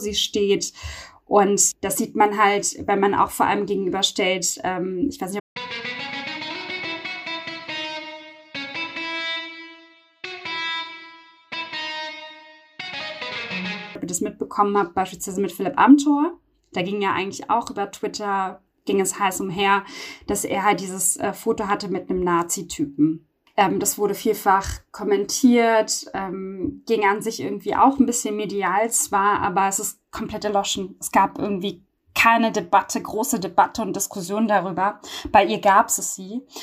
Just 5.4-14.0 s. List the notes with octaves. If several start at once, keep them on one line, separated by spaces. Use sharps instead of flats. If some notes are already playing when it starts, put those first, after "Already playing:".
B3
A#3
B3
C#4
C#4
D#4
D#4
E4
F#4
F#4
E4
F#4
E4
E4
D#4
C#4
E4
E4
F#4
E4
E4
D#4
F#4
C#4
D#4
B3
G#3
A#3
F#3
G#3